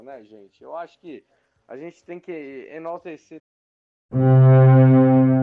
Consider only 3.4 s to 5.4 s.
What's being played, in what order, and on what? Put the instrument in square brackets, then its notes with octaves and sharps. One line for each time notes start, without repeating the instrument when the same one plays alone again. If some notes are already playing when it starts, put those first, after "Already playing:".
[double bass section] C3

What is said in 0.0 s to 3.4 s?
né, gente? Eu acho que a gente tem que enaltecer